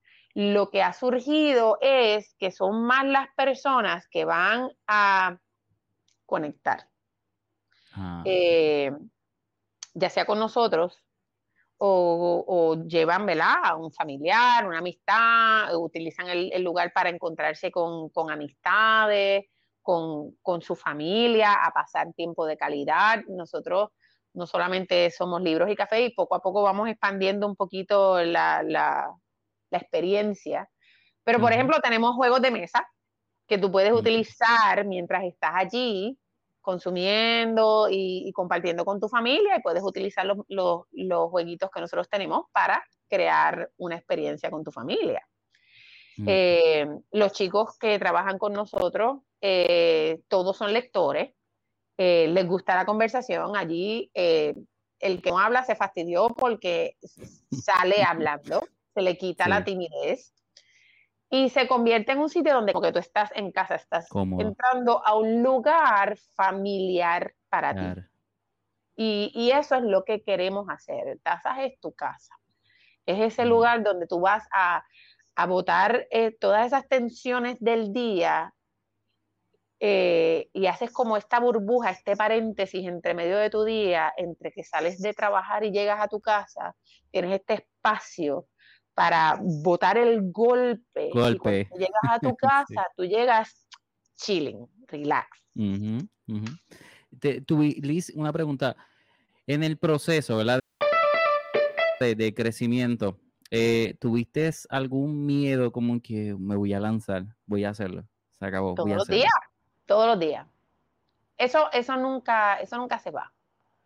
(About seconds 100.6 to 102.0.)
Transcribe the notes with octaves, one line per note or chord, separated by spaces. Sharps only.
D5
E5
D5
E5
D5
D5
E5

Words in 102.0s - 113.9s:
De, crecimiento, eh, ¿tuviste algún miedo como que me voy a lanzar, voy a hacerlo? Se acabó. Todos los días, todos los días. Eso, eso nunca, eso nunca se va.